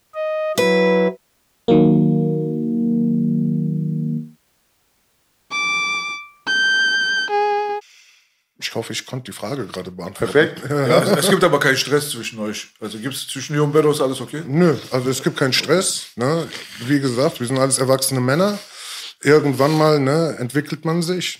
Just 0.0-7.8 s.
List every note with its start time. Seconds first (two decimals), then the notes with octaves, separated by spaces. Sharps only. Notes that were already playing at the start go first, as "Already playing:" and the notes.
0.14 D#5
0.58 F#3 E4 B4
1.68 D#3 F#3 A#3
5.51 D6
6.47 G6
7.30 G#4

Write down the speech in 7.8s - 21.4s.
ich hoffe, ich konnte die Frage gerade beantworten. Perfekt. Ja, es gibt aber keinen Stress zwischen euch. Also gibt es zwischen dir und Bero, ist alles okay? Nö, also es gibt keinen Stress. Ne? Wie gesagt, wir sind alles erwachsene Männer. Irgendwann mal ne, entwickelt man sich.